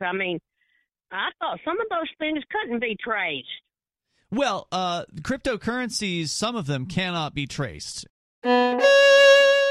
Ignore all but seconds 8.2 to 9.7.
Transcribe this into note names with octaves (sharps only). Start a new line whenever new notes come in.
B3
C#5